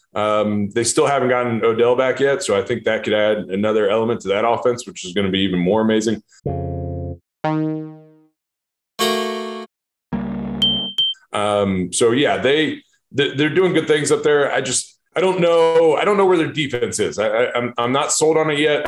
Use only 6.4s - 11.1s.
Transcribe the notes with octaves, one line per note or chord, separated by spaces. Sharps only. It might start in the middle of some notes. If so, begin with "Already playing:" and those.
F2 C#3
D#3
A3 A#3 F#4 A4 A#4 A#5
C#2 G3 A#3
G7
G7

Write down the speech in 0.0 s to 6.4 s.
Um, they still haven't gotten Odell back yet, so I think that could add another element to that offense, which is going to be even more amazing.